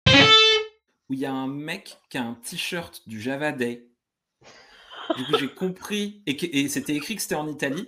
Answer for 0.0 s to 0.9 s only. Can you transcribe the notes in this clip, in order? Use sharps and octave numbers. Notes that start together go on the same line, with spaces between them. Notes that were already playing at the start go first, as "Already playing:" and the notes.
C5
C#4
A4